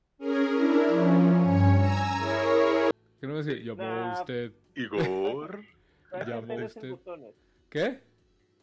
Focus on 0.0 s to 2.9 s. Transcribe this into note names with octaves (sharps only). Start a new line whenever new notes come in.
C#4 G#4 A#4
D4 E4 A#4
F3 C#4
G2 C#4 C#5
G#5 A#5 E6
E4 G#4 A#4 C#5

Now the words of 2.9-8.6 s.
Que no me dice, llamó Nah. usted. Igor. Es usted. el. ¿Qué?